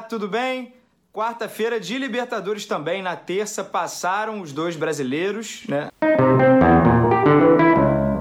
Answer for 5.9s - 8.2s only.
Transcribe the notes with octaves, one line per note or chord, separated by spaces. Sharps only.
D#4
C3
C4
E2
A#2
G4
D3
E3
E4
C#2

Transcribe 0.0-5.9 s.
Tudo bem? Quarta-feira de Libertadores também. Na terça passaram os dois brasileiros, né?